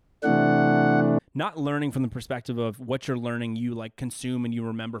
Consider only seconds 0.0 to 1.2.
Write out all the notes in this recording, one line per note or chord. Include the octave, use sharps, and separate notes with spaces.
C3 E3 A3 D4 F#5